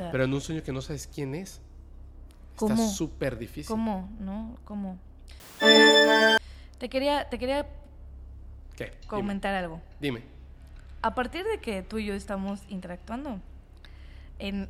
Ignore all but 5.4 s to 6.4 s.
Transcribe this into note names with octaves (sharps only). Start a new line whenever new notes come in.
A3 D4 A4 A6
A3 G6